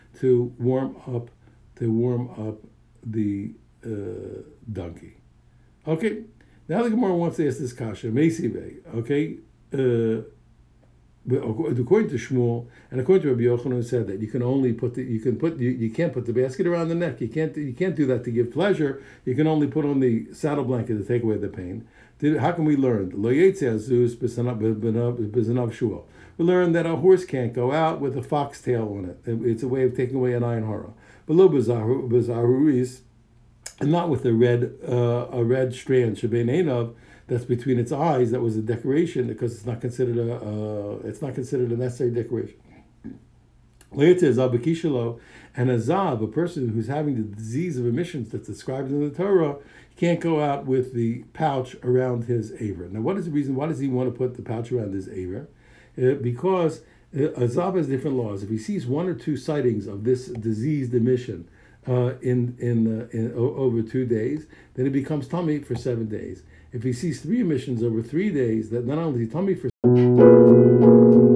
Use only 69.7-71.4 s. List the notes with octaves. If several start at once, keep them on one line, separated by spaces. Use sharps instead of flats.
B2
A#3 F4 G#4 B4
B2
A#3 F4 G#4 B4
B2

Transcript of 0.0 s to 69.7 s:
to warm up to warm up the uh, donkey. Okay, now the Gemara wants to ask this kasha, Mesive, okay? Uh, according to Shmuel and according to Rabbi Yochanan, said that you can only put the you can put you, you can't put the basket around the neck. You can't you can't do that to give pleasure. You can only put on the saddle blanket to take away the pain. Did, how can we learn? We learned that a horse can't go out with a foxtail on it. It's a way of taking away an iron horror. Below bazaruris, and not with a red uh, a red strand shabein that's between its eyes. That was a decoration because it's not considered a uh, it's not considered a necessary decoration. Later, Zabakishalo, and a Zab, a person who's having the disease of emissions that's described in the Torah, can't go out with the pouch around his aver. Now, what is the reason? Why does he want to put the pouch around his aver? Uh, because uh, Azab has different laws. If he sees one or two sightings of this diseased emission uh, in in, uh, in over two days, then it becomes tummy for seven days. If he sees three emissions over three days, that not only is he tummy for